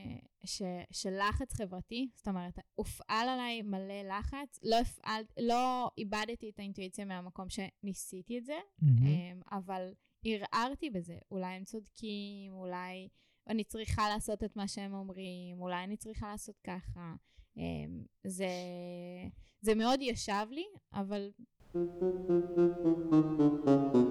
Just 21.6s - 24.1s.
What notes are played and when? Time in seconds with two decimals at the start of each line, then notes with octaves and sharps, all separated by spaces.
21.75 F3
22.01 F#3
22.29 F3
22.57 F3
22.84 E3
23.11 D#3
23.39 D3
23.66 C#3
23.94 B2